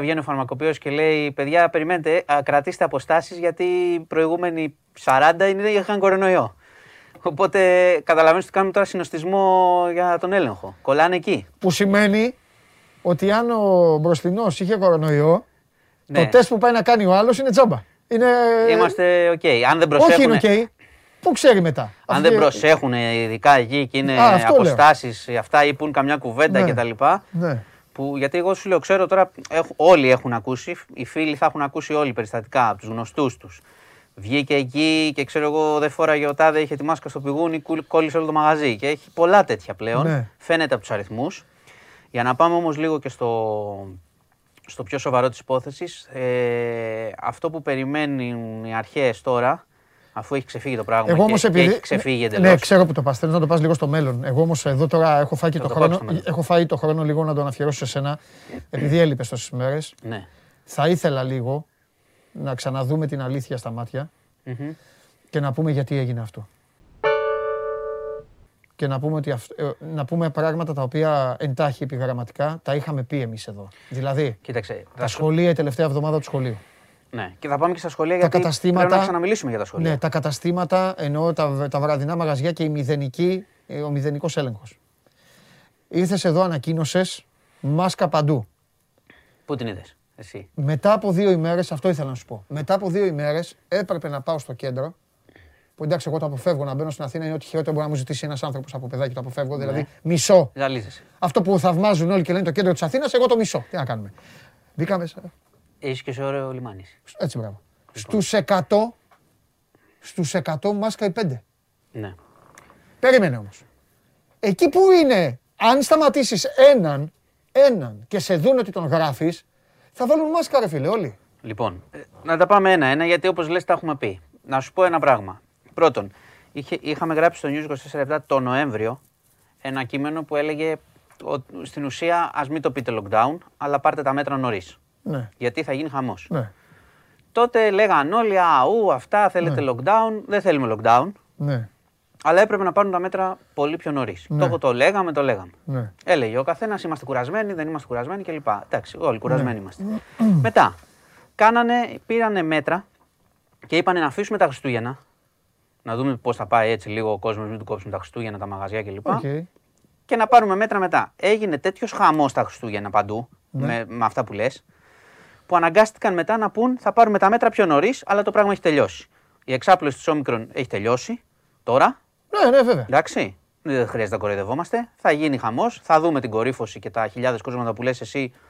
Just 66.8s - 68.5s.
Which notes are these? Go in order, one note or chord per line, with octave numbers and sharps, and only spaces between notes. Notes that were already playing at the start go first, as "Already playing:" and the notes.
A4 C#5 D5 D6 F#6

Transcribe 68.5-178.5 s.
Και να πούμε, ότι αυ- ε, να πούμε πράγματα τα οποία εντάχει επιγραμματικά τα είχαμε πει εμείς εδώ. Δηλαδή, Κοίταξε. τα θα σου- σχολεία, η τελευταία εβδομάδα του σχολείου. Ναι, και θα πάμε και στα σχολεία Τα γιατί καταστήματα. πρέπει να ξαναμιλήσουμε για τα σχολεία. Ναι, τα καταστήματα, εννοώ τα, τα βραδινά μαγαζιά και η μηδενική, ε, ο μηδενικός έλεγχος. Ήρθες εδώ, ανακοίνωσες μάσκα παντού. Πού την είδες, εσύ; Μετά από δύο ημέρες, αυτό ήθελα να σου πω. Μετά από δύο ημέρες έπρεπε να πάω στο κέντρο. Που εντάξει, εγώ το αποφεύγω να μπαίνω στην Αθήνα είναι ό,τι χειρότερο μπορεί να μου ζητήσει ένας άνθρωπος από παιδάκι. Το αποφεύγω. Δηλαδή, μισό. Ζαλίζεσαι. Αυτό που θαυμάζουν όλοι και λένε το κέντρο της Αθήνας, εγώ το μισό. Τι να κάνουμε. Μπήκα μέσα. Έχεις και σε ωραίο λιμάνι. Έτσι, μπράβο. Στους 100, στους 100 μάσκα οι 5. Ναι. Περίμενε όμως. Εκεί που είναι, αν σταματήσεις έναν, έναν και σε δουν ότι τον γράφεις, θα βάλουν μάσκα, ρε φίλε, όλοι. Λοιπόν, ε, να τα πάμε ένα-ένα γιατί όπως λες τα έχουμε πει. Να σου πω ένα πράγμα. Πρώτον, είχε, είχαμε γράψει στο News 24 το Νοέμβριο ένα κείμενο που έλεγε ότι στην ουσία ας μην το πείτε lockdown, αλλά πάρτε τα μέτρα νωρίς. Ναι, Γιατί θα γίνει χαμός. ναι, Τότε λέγαν όλοι, αού, αυτά θέλετε lockdown. Δεν θέλουμε lockdown. ναι, Αλλά έπρεπε να πάρουν τα μέτρα πολύ πιο νωρίς. Ναι. Το, το λέγαμε, το λέγαμε. ναι. Έλεγε ο καθένας είμαστε κουρασμένοι, δεν είμαστε κουρασμένοι κλπ. Εντάξει, όλοι Ναι. κουρασμένοι είμαστε. Μετά, κάνανε, πήρανε μέτρα και είπανε να αφήσουμε τα Χριστούγεννα. Να δούμε πώς θα πάει έτσι λίγο ο κόσμος, μην του κόψουν τα Χριστούγεννα, τα μαγαζιά κλπ. Οκ. Και να πάρουμε μέτρα μετά. Έγινε τέτοιος χαμός τα Χριστούγεννα παντού, Ναι. με, με αυτά που λες, που αναγκάστηκαν μετά να πούν θα πάρουμε τα μέτρα πιο νωρίς, αλλά το πράγμα έχει τελειώσει. Η εξάπλωση της Όμικρον έχει τελειώσει τώρα, Ναι, ναι, βέβαια. Εντάξει. Δεν χρειάζεται να κοροϊδευόμαστε. Θα γίνει χαμός. Θα δούμε την κορύφωση και τα χιλιάδες κρούσματα που λες εσύ.